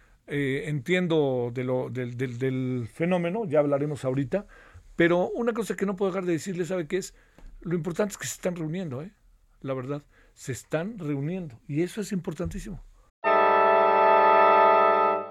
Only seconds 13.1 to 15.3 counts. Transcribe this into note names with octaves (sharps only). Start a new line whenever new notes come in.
G#2 G3 A3 D#5 E5 A5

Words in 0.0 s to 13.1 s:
eh, entiendo del, fenómeno, ya hablaremos ahorita pero una cosa que no puedo dejar de decirle, ¿sabe qué es? Lo importante es que se están reuniendo, ¿eh? La verdad, se están reuniendo. Y eso es importantísimo.